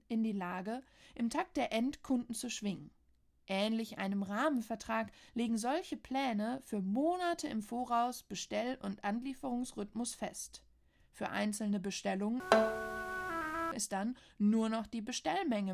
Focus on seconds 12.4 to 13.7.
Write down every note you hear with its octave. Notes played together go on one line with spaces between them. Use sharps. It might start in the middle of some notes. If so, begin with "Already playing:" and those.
Already playing: F#4
A3
E4
D#4
E4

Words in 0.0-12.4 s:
in die Lage, im Takt der Endkunden zu schwingen. Ähnlich einem Rahmenvertrag legen solche Pläne für Monate im Voraus Bestell- und Anlieferungsrhythmus fest. Für einzelne Bestellungen